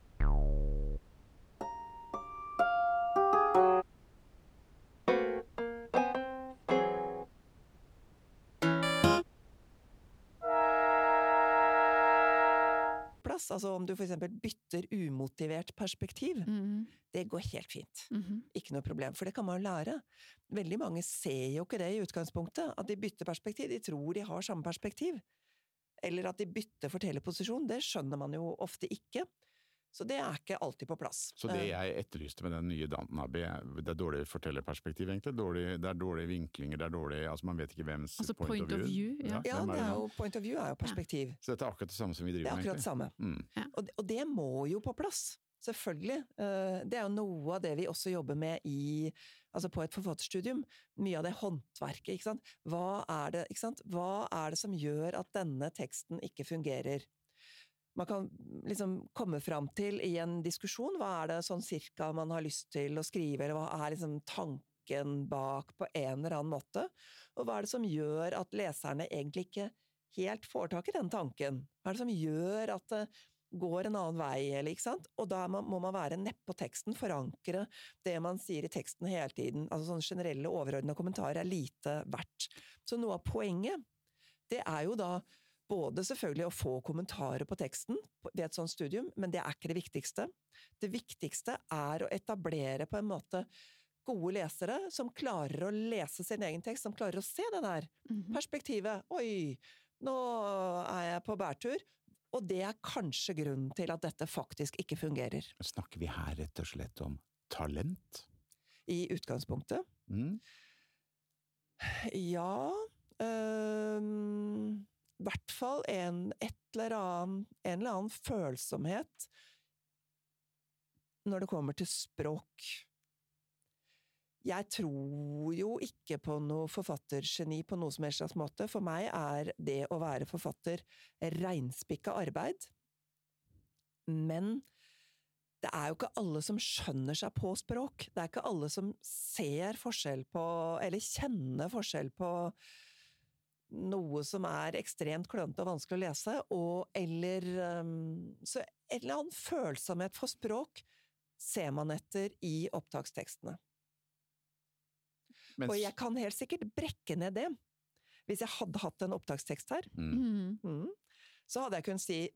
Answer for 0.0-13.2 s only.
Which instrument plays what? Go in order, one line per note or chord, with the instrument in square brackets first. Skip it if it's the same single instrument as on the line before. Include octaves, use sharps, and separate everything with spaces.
[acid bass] D1
[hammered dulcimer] A#5
D6
F5
G4
G#4
F#3
[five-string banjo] A3 A#3 C4 F#4 B4
A#3
B3 C4 F5 G#5
C4
E3 F#3 C4 G#4
[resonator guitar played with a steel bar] E3 C#4
[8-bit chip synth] D5
[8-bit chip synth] G#3 [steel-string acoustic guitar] F4
[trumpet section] D#4 A#4 E5 F5 G#5 A#5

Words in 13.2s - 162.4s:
plass, altså om du eksempel bytter umotivert perspektiv, mm. det går helt fint. Mm -hmm. Ikke noe problem, for det kan man jo lære. Veldig mange ser jo ikke det i utgangspunktet, at de bytter perspektiv. De tror de har samme perspektiv. Eller at de bytter fortellerposisjon. Det skjønner man jo ofte ikke. Så det er ikke alltid på plass. Så det eh. jeg etterlyste med den nye Downton Abbey, det er dårlig fortellerperspektiv, egentlig? Dårlig, det er dårlige vinklinger, det er dårlig Altså man vet ikke hvems altså, point, point, of view. ja, ja det er jo, point of view er jo perspektiv. Ja. Så dette er akkurat det samme som vi driver med, egentlig? Det er akkurat det samme. Mm. Og, og, det må jo på plass. Selvfølgelig. Eh, det er jo noe av det vi også jobber med i, altså på et forfatterstudium. Mye av det håndverket. Ikke sant? Hva, er det, ikke sant? Hva er det som gjør at denne teksten ikke fungerer? Man kan liksom komme fram til i en diskusjon hva er det sånn cirka man har lyst til å skrive, eller hva er liksom tanken bak på en eller annen måte? Og hva er det som gjør at leserne egentlig ikke helt får tak i den tanken? Hva er det som gjør at det går en annen vei, eller ikke sant? Og da må man være nedpå teksten, forankre det man sier i teksten hele tiden. Altså sånne generelle, overordna kommentarer er lite verdt. Så noe av poenget, det er jo da både selvfølgelig å få kommentarer på teksten ved et sånt studium, men det er ikke det viktigste. Det viktigste er å etablere på en måte gode lesere som klarer å lese sin egen tekst, som klarer å se det der Mhm. perspektivet. Oi, nå er jeg på bærtur. Og det er kanskje grunnen til at dette faktisk ikke fungerer. Snakker vi her rett og slett om talent? I utgangspunktet. Mm? Ja øhm, I hvert fall en, eller annen, en eller annen følsomhet når det kommer til språk. Jeg tror jo ikke på noe forfattergeni på noe som helst slags måte. For meg er det å være forfatter reinspikka arbeid. Men det er jo ikke alle som skjønner seg på språk. Det er ikke alle som ser forskjell på, eller kjenner forskjell på noe som er ekstremt klønete og vanskelig å lese, og eller um, Så en eller annen følsomhet for språk ser man etter i opptakstekstene. Mens, Og jeg kan helt sikkert brekke ned det. Hvis jeg hadde hatt en opptakstekst her, mm. Mhm. mm, så hadde jeg kunnet si